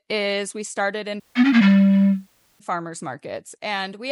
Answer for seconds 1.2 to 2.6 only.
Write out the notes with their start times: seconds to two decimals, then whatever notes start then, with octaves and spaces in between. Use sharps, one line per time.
1.36 B3
1.45 C#4
1.53 A#3
1.62 G3